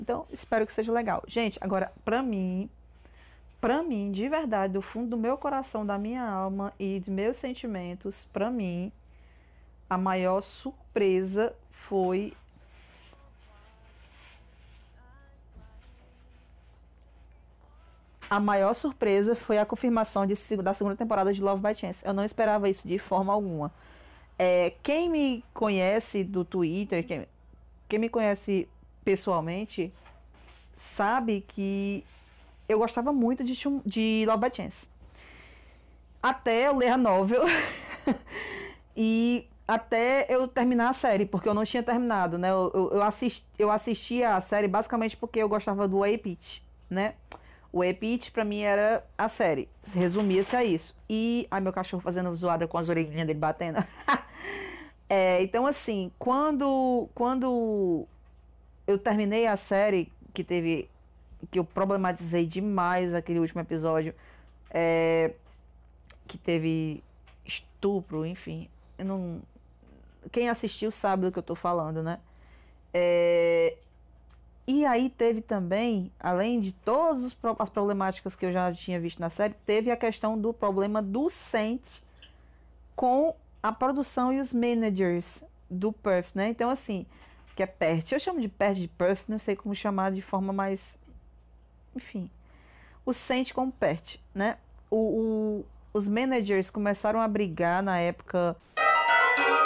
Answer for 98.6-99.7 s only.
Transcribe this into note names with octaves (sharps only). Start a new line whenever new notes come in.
D#5 E5 G5
A#5
E5 F#5 A5 F6
B4 C5
C#4 G4 A#4
D#5